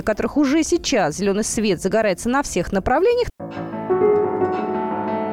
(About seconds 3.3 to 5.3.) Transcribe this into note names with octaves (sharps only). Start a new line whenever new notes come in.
A1
A1
A3
A3 F#4
G#4
F#3
F#4
G#2
F#3 F#4
A3
A3
G#2
A3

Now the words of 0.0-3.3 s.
которых уже сейчас зеленый свет загорается на всех направлениях.